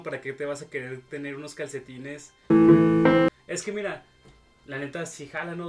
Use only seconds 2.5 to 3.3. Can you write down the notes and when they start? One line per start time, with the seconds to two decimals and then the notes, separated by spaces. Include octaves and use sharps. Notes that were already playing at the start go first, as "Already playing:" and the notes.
Already playing: E3 A3
2.69 E3
3.05 C4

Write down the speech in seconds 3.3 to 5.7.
Es que mira, la neta sí jala, ¿no?